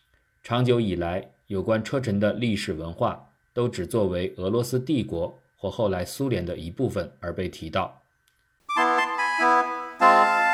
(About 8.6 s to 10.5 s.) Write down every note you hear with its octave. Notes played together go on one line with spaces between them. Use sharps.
D6
B3 E4 A5 C6
A5 C6
G#5 B5
B3 E4
G#3 C4 F4 F5 A5